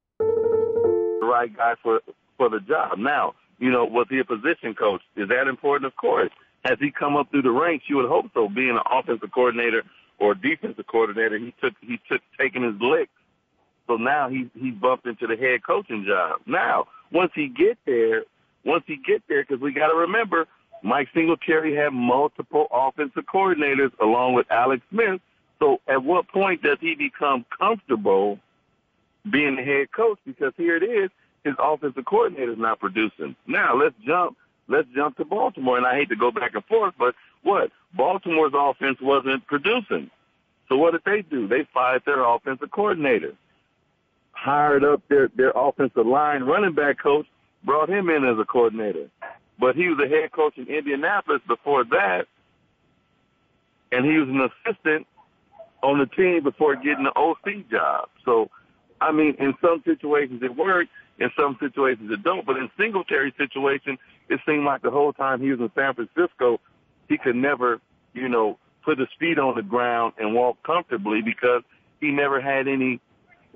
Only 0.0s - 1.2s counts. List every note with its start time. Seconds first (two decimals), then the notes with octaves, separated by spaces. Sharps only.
0.20 A4
0.28 A#4
0.37 A4
0.43 A#4
0.52 A4
0.60 A#4
0.67 A4
0.76 A#4
0.84 F4 A4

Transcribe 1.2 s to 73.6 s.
right guy for for the job. Now, you know, was he a position coach? Is that important? Of course. Has he come up through the ranks? You would hope so. Being an offensive coordinator or defensive coordinator, he took he took taking his licks. So now he he bumped into the head coaching job. Now, once he get there, once he get there, because we got to remember, Mike Singletary had multiple offensive coordinators along with Alex Smith. So at what point does he become comfortable being the head coach? Because here it is, his offensive coordinator is not producing. Now let's jump. Let's jump to Baltimore, and I hate to go back and forth, but what Baltimore's offense wasn't producing. So what did they do? They fired their offensive coordinator hired up their their offensive line running back coach, brought him in as a coordinator. But he was a head coach in Indianapolis before that, and he was an assistant on the team before getting the OC job. So, I mean, in some situations it worked, in some situations it don't. But in Singletary's situation, it seemed like the whole time he was in San Francisco, he could never, you know, put his feet on the ground and walk comfortably because he never had any